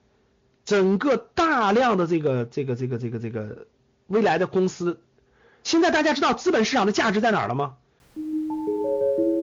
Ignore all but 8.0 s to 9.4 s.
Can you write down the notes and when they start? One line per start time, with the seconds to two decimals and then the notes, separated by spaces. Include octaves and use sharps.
8.16 D#4
8.33 D#4
8.50 A5
8.67 G#4
8.84 C#5
9.01 C#5
9.18 E4